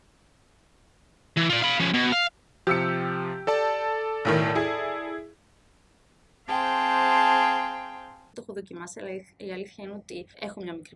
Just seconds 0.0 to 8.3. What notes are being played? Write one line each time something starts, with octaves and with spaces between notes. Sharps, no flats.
E3
F4 D5
F5 B5
F3 C#4
B2
F5
C3 F3 G4 E6 C#7
A4 D5 A5
B1 A2 D#3
E4 G#4
C4 G#4 C5 F5 G5 A5